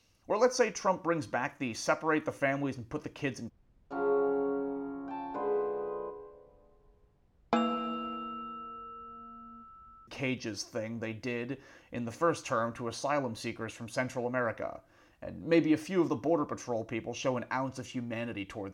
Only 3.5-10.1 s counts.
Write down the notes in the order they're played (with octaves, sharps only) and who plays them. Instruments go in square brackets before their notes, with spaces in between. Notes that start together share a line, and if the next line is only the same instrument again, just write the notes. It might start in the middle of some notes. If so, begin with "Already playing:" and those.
[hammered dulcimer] C#3 F3 F#3 C#4
G5 A5
D3 G#3 B4 C5
[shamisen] E3 [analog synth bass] A#3 [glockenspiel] E6 F7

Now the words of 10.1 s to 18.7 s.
cages thing they did in the first term to asylum seekers from Central America. And maybe a few of the Border Patrol people show an ounce of humanity toward